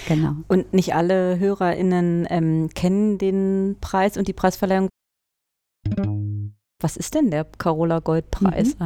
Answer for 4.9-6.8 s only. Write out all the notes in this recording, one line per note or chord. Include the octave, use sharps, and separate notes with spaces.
G#2
G#3
G3
G#2